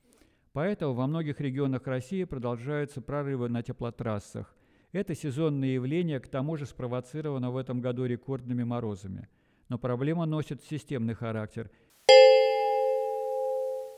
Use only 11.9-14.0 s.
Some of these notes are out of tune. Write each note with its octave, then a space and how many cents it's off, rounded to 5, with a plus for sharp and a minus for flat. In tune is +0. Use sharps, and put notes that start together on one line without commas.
A4 +0 C5 +0 G#5 -30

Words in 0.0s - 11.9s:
Поэтому во многих регионах России продолжаются прорывы на теплотрассах. Это сезонное явление, к тому же спровоцировано в этом году рекордными морозами. Но проблема носит системный характер